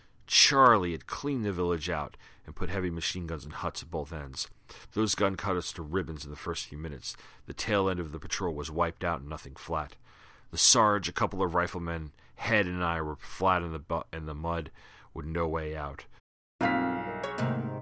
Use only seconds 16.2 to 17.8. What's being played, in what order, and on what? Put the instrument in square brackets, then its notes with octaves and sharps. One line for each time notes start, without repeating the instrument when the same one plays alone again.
[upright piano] B1 F5 B6 [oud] G2 A#3 F4 [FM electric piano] C4
[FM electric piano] A#4 D#5 E5
[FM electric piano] G#4 [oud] C#5
[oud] G#2 C3 D#3 [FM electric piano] A3 A#3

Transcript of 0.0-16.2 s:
Charlie had cleaned the village out and put heavy machine guns in huts at both ends. Those guns cut us to ribbons in the first few minutes. The tail end of the patrol was wiped out and nothing flat. The Sarge, a couple of riflemen, Head, and I were flat in the bu- in the mud with no way out.